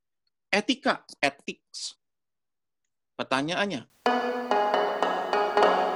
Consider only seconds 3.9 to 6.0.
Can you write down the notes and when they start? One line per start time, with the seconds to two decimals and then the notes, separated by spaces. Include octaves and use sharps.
4.06 B3
4.51 G#3
4.74 F#3
5.02 F#3
5.33 G#3
5.57 G#3
5.63 F#3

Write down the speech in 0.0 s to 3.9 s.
Etika, ethics. Pertanyaannya,